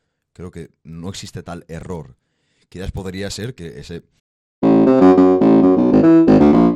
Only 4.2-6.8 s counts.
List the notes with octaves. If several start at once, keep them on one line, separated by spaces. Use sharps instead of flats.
A1
C3
F#2
F#2
A1
F#2
B1
G#1
E3
G#1
D2
A#1